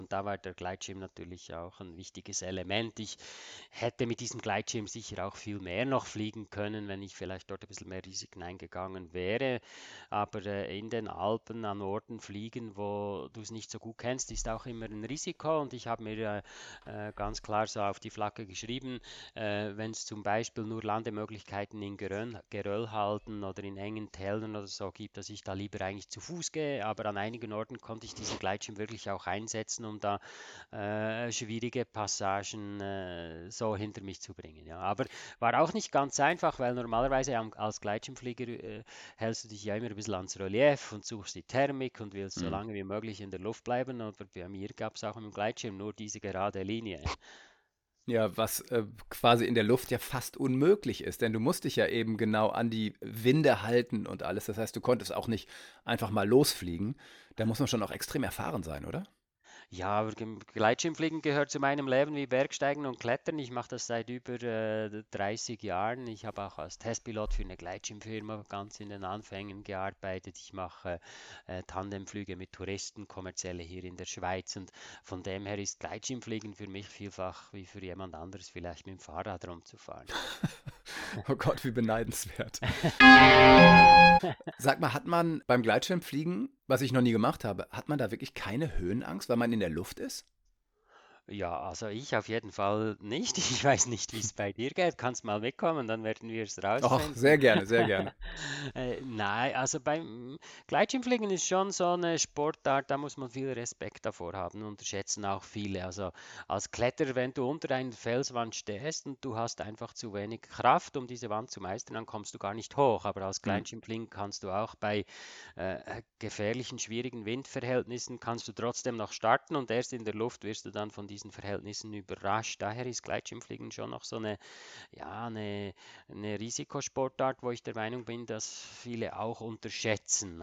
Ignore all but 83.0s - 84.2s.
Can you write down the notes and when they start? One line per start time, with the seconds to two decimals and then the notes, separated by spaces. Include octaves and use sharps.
83.01 C4 G#4
83.17 F2 C3
83.58 F3 G#5